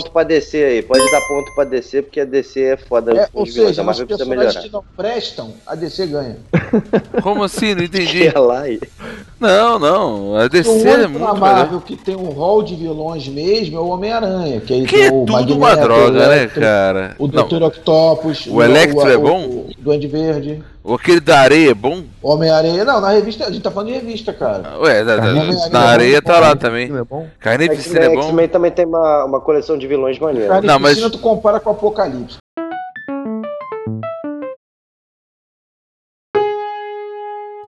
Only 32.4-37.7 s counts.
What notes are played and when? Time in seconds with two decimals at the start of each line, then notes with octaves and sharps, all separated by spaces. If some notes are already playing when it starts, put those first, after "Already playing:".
32.57 E4
32.71 F#5
32.96 A6
33.08 C#4
33.25 A3
33.44 D5
33.61 C6
33.72 A4
33.87 A2
34.03 E5
34.24 D4
34.42 C5
36.35 G#4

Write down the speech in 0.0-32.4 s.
ponto pra descer aí, pode dar ponto pra descer, porque a DC é foda. É, ou vilões seja, os precisa personagens melhorar. que não prestam, a DC ganha. Como assim? Não entendi. É lá e... Não, não. A O DC é único na muito. Marvel que tem um rol de vilões mesmo é o Homem-Aranha, que aí Que tem é o tudo Magneto, uma droga, o né, Electro, cara? O Dr. Octopus. O Electro é o- bom? O Duende Verde. aquele da areia é bom? Homem-Aranha. Não, na revista, a gente tá falando de revista, cara. Ué, da- da- na é areia bom, tá lá também. Não é bom? Carnificina é bom? X-Men também tem uma, uma coleção de vilões maneiros. Cara, Não, mas- tu compara com o Apocalipse.